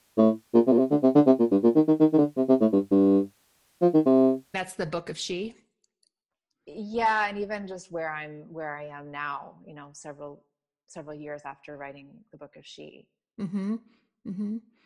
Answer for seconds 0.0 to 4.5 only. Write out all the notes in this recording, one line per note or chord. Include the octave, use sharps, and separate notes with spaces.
A2
A#2
C3
A#2
C3
D3
C3
D3
C3
A#2
G2
A#2
D#3
D#3
D#3
D#3
D3
C3
C3
A2
G2
G2
F3
D#3
C3